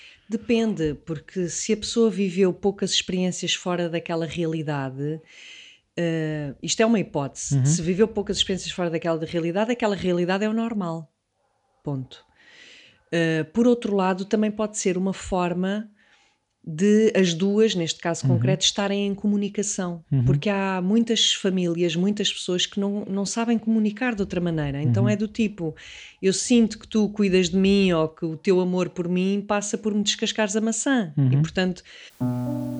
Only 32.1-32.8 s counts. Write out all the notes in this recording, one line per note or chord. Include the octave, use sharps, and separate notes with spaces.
B2
D4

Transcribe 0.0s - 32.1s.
Depende, porque se a pessoa viveu poucas experiências fora daquela realidade, uh, isto é uma hipótese. Uhum. Se viveu poucas experiências fora daquela realidade, aquela realidade é o normal. Ponto. Uh, por outro lado, também pode ser uma forma de as duas, neste caso Uhum. concreto, estarem em comunicação. Porque há muitas famílias, muitas pessoas que não, não sabem comunicar de outra maneira. Então Uhum. é do tipo: eu sinto que tu cuidas de mim ou que o teu amor por mim passa por me descascares a maçã. E Uhum. portanto.